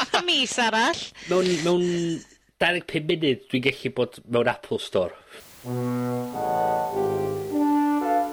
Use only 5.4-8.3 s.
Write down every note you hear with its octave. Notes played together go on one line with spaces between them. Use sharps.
B2
A1 C#3 G3 D#5 F#5 A5
G#1 A2 F4 G4
D4
F#4 A4 B4 F5